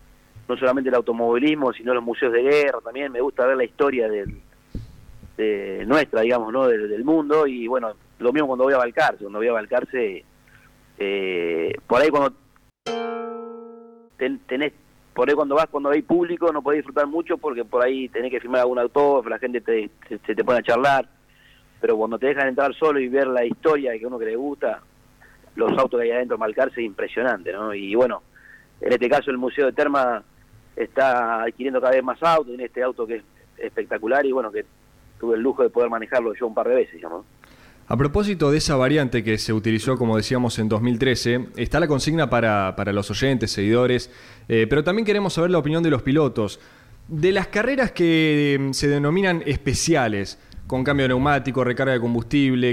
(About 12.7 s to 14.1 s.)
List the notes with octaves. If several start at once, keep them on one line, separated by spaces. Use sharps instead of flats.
A#3 A4 G5 C6